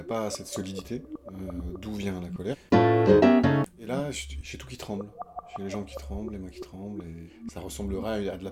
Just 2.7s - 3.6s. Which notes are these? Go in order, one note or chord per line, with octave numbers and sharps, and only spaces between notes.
A2 A3 C#4 F4 B4
D2 D#4 G#4 C5
B3 C#4 G4 A#4 E5
C#3 A3 C#4 D#4